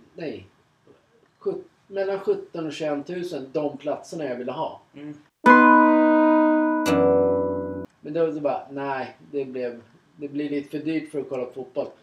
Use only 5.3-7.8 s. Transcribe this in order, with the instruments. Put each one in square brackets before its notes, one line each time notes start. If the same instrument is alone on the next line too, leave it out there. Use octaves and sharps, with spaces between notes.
[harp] B3 C6 [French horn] D#4 [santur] B4
[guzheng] F#2 E3 D4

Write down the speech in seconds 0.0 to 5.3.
Nej. Sjut- mellan 17 och 21 000 de platserna jag ville ha. Mm.